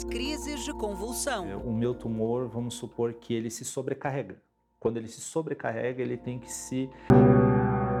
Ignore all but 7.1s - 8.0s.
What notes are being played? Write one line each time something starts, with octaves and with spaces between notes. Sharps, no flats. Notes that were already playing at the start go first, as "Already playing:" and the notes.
Already playing: C#2 B2 G3 B3 C#5